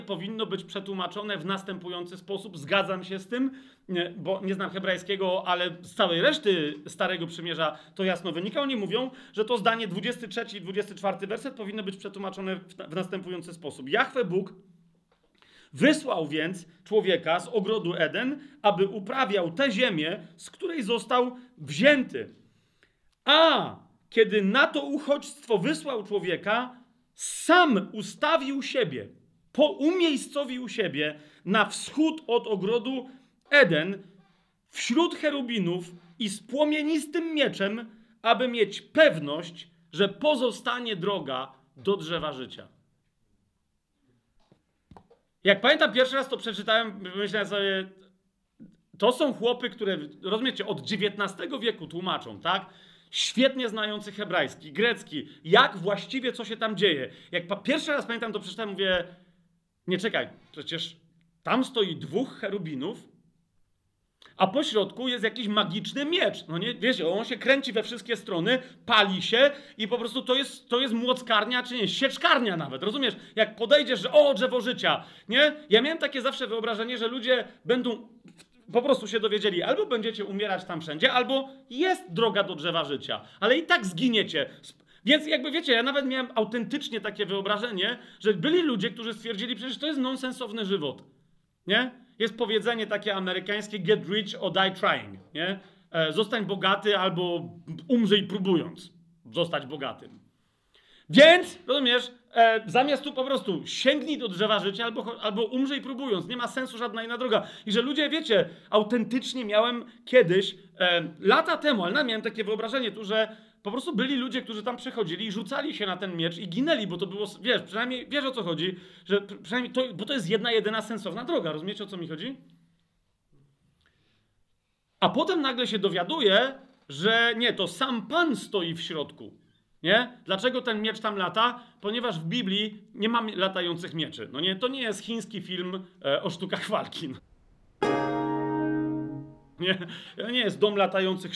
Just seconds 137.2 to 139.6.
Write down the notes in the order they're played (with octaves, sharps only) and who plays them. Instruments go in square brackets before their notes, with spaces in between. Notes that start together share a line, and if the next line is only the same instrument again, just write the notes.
[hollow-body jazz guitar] C#3 A#3 G#4 [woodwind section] D#4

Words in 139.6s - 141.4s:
nie? To nie jest dom latających